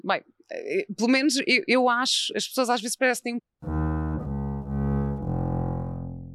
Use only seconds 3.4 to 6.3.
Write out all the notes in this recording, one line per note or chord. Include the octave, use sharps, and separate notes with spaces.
D#2
C#2
C#2
F1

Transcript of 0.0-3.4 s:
Bem, eh, pelo menos eu, eu acho, as pessoas às vezes parecem que têm um